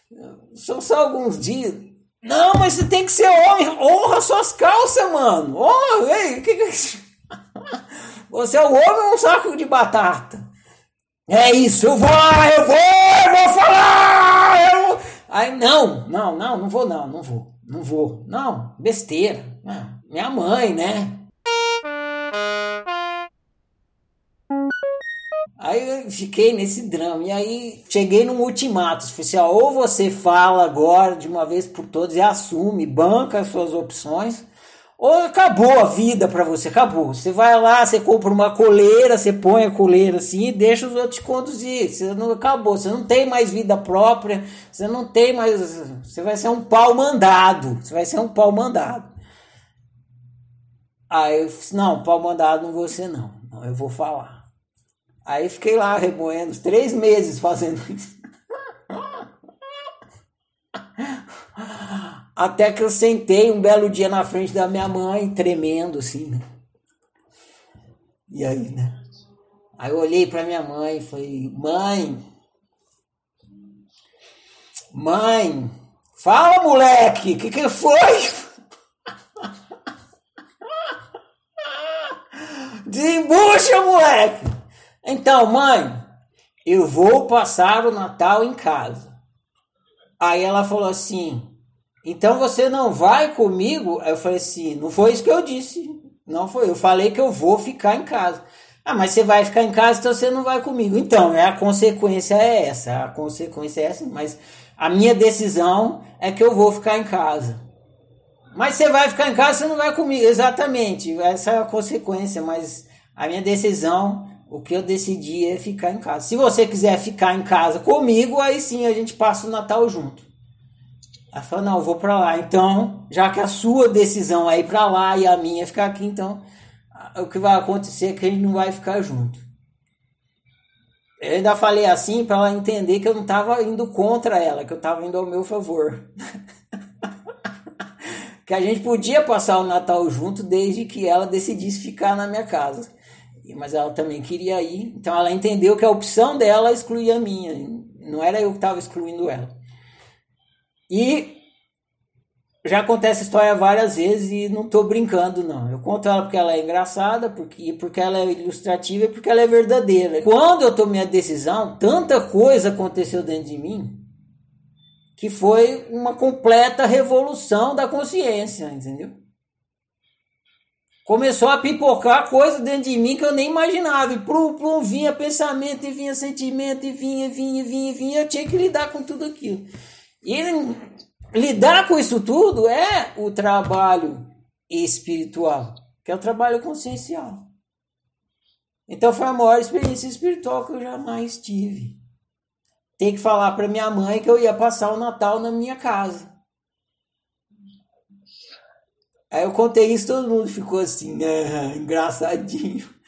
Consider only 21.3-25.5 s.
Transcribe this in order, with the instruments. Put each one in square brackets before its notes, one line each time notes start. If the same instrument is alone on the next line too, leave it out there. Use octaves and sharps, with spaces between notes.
[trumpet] A#4
D4
G#3
F4
[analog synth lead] C#4
F#6
C#5
A#6
D#5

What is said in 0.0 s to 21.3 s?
São só alguns dias. Não, mas você tem que ser homem, honra suas calças, mano. Honra, ei, que, que... É você é o homem um saco de batata? É isso, eu vou lá, eu vou, eu vou falar! Eu... Aí, não, não, não, não vou, não, não vou, não vou. Não, besteira. Minha mãe, né?